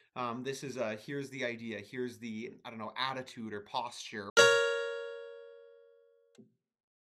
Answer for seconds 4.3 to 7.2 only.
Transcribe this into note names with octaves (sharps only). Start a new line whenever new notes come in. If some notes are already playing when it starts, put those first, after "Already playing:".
A#4 C#5 A#5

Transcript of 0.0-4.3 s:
Um, this is a here's the idea, here's the, I don't know, attitude or posture,